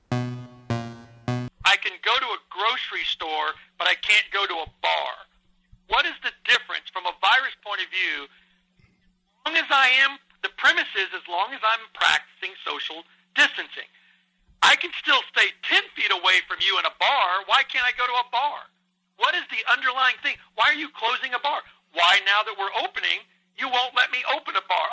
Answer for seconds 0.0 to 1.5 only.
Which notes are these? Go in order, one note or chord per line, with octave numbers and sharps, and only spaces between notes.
B2
A#2
B2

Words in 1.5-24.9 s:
I can go to a grocery store, but I can't go to a bar. What is the difference from a virus point of view? As long as I am, the premise is as long as I'm practicing social distancing. I can still stay 10 feet away from you in a bar. Why can't I go to a bar? What is the underlying thing? Why are you closing a bar? Why, now that we're opening, you won't let me open a bar?